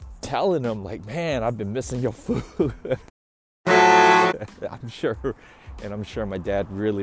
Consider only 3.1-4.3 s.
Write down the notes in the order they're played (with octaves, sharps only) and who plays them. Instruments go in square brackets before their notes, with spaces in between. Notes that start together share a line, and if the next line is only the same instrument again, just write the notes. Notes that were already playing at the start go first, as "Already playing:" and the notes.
[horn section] A2 F#3 [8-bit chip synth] F3 A4